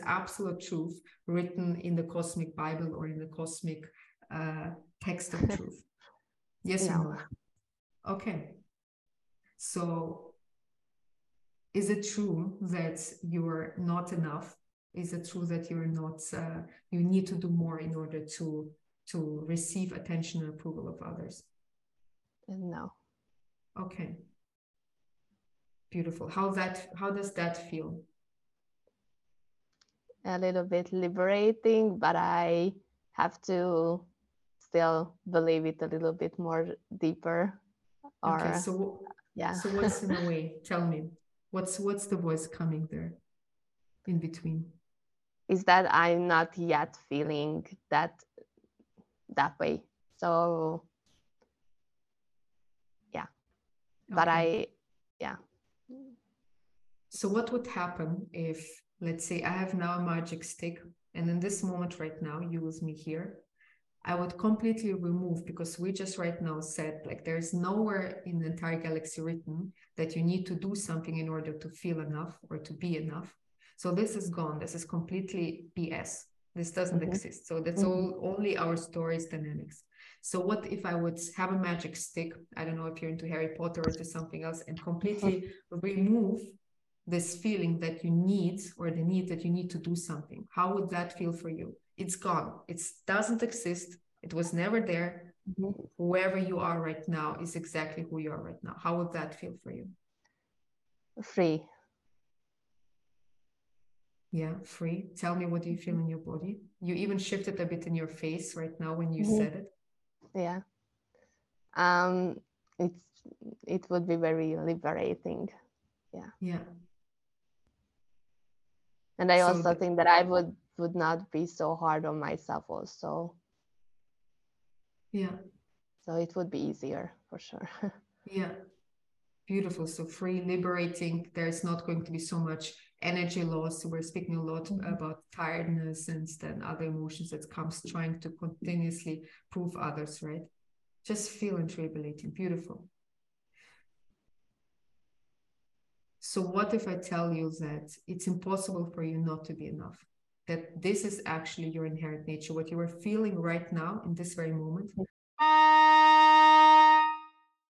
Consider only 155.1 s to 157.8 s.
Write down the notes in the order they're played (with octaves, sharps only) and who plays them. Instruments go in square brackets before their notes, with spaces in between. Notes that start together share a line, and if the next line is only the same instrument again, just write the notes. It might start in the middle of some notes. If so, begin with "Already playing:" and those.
[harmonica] A#5 D#6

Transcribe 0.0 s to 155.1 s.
absolute truth written in the cosmic bible or in the cosmic uh, text of truth? Yes no. or no. okay. So is it true that you're not enough is it true that you're not uh, you need to do more in order to to receive attention and approval of others. No. Okay. Beautiful. How that how does that feel? A little bit liberating but i have to still believe it a little bit more deeper or okay, so yeah. so what's in the way? Tell me. What's what's the voice coming there in between is that i'm not yet feeling that that way so yeah okay. but i yeah so what would happen if let's say i have now a magic stick and in this moment right now you with me here I would completely remove because we just right now said like there's nowhere in the entire galaxy written that you need to do something in order to feel enough or to be enough. So this is gone. This is completely BS. This doesn't mm-hmm. exist. So that's mm-hmm. all only our stories dynamics. So what if I would have a magic stick? I don't know if you're into Harry Potter or to something else and completely remove this feeling that you need or the need that you need to do something. How would that feel for you? it's gone it doesn't exist it was never there mm-hmm. whoever you are right now is exactly who you are right now how would that feel for you free yeah free. Tell me what do you feel in your body? You even shifted a bit in your face right now when you mm-hmm. said it. Yeah. Um it's it would be very liberating. Yeah. Yeah. And i so also think that i would would not be so hard on myself also. Yeah. So it would be easier for sure. Yeah. Beautiful. So free liberating. There's not going to be so much energy loss. We're speaking a lot mm-hmm. about tiredness and then other emotions that comes trying to continuously prove others right? Just feel and beautiful. So what if i tell you that it's impossible for you not to be enough? That this is actually your inherent nature. What you are feeling right now in this very moment,